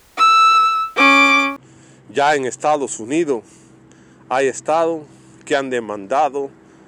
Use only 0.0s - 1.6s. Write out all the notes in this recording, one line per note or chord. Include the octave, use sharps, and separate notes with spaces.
E6
C#4 D6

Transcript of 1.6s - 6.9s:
Ya en Estados Unidos hay estados que han demandado